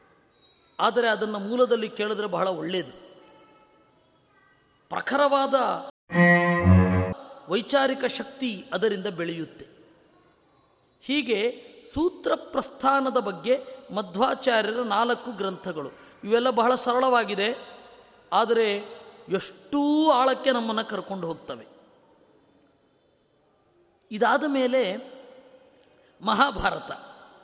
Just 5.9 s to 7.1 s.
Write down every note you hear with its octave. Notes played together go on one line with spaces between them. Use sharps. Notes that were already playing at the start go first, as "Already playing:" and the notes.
F3
F#2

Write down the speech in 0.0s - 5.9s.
ಆದರೆ ಅದನ್ನು ಮೂಲದಲ್ಲಿ ಕೇಳಿದ್ರೆ ಬಹಳ ಒಳ್ಳೆಯದು ಪ್ರಖರವಾದ